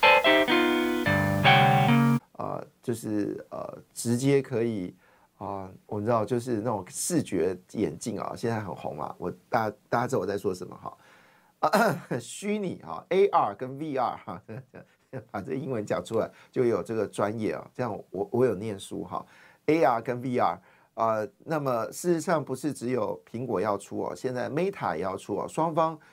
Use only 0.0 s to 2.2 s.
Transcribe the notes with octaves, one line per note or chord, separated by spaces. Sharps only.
A4 B4 C5 D5 G#5 A5
D#4 G4 C5 E5
B3 D#4 F4
D2 G2 D5
D2 C3 G3 C#5 F#5 G5
C#3 A#3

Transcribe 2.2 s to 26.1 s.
呃，就是呃，直接可以啊，我们知道就是那种视觉眼镜啊，现在很红啊。我大大家知道我在说什么哈？啊， 虚拟啊，AR 跟 VR 哈。把这英文讲出来就有这个专业啊，这样我我有念书哈，AR 跟 VR 啊，那么事实上不是只有苹果要出哦，现在 Meta 也要出哦，双方